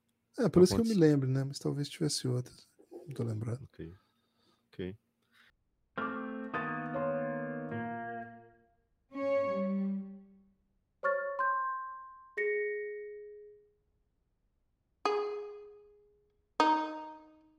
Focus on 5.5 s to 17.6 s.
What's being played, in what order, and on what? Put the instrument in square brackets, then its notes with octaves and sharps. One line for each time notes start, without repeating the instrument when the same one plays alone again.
[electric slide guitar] A3 C4 [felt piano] D6 F6
[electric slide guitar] D#3 A#3 B3 [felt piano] D#6 A6
[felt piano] C#5 C6
[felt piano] A#2 [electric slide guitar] A#3
[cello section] C#4 C#5
G3
[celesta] C5 C#5 C#6 F6 A6
C6 G6
G#4 A#6 C#7
[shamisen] G#4
D#4